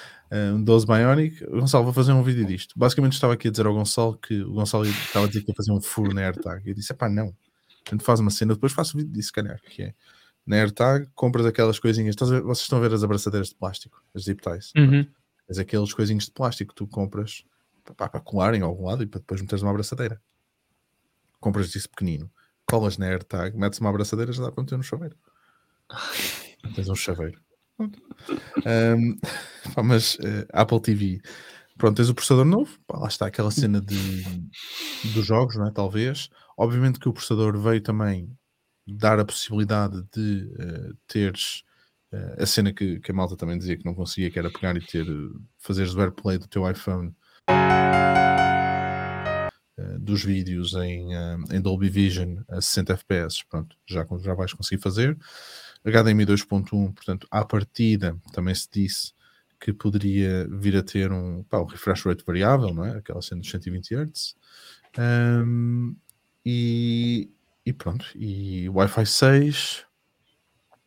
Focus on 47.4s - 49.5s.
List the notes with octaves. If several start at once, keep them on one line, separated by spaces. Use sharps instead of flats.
F#2 C#3 F#3 G#5
F#5
F5
F#5
F#5
D#5